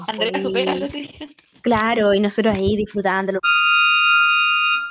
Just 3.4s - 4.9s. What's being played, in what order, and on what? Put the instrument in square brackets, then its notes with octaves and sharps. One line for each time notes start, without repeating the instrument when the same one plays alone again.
[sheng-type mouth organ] D#6 F6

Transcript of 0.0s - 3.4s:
Andrea supera, lo Claro, y nosotros ahí disfrutándolo.